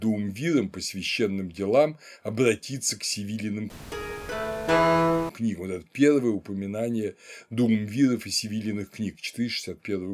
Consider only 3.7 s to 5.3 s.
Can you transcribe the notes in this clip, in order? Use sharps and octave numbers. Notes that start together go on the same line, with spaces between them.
G#4 A#4
A3 B4
E3 G#4 E5 A5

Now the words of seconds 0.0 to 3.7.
двум вирам по священным делам обратиться к Севилиным